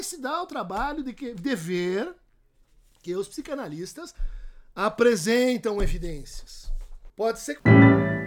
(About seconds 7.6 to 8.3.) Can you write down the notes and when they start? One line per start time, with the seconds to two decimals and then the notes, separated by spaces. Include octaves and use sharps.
7.65 A2 E3 G3 C#4 B6
7.82 A6